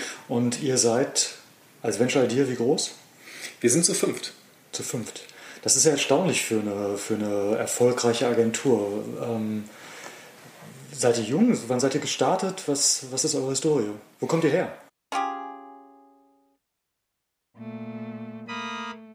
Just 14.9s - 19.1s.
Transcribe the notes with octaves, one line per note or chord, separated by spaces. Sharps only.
C#4 F4 G4 G#4
A#2 A3
A3 A#3 B5 D#6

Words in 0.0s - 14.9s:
Und ihr seid als Venture Idea wie groß? Wir sind zu fünft. Zu fünft. Das ist ja erstaunlich für eine, für eine erfolgreiche Agentur. Ähm, seid ihr jung? Wann seid ihr gestartet? Was, was ist eure Historie? Wo kommt ihr her?